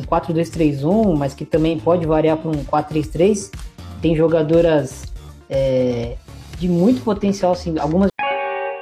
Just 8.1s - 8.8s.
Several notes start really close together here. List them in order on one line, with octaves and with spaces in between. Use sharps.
G#5 C#5 F#5 G4 A#4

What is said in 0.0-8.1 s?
4-2-3-1, mas que também pode variar para um 4-3-3. Tem jogadoras é, de muito potencial, assim, algumas